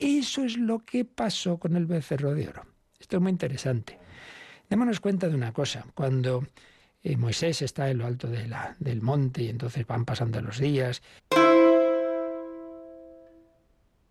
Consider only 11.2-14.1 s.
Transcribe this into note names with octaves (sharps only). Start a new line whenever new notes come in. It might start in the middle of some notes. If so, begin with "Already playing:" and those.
E4 C5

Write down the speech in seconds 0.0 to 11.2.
Eso es lo que pasó con el becerro de oro. Esto es muy interesante. Démonos cuenta de una cosa. Cuando eh, Moisés está en lo alto del monte y entonces van pasando los días